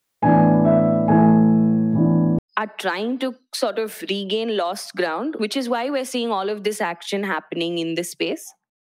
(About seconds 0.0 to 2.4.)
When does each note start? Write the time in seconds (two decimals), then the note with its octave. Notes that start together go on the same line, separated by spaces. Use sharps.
0.22 A2 E3 B3 D4 G#5
0.65 E5
1.08 A2 E3 A3 G#5
1.93 A2 E3 B3 D4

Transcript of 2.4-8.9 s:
are trying to sort of regain lost ground, which is why we're seeing all of this action happening in this space?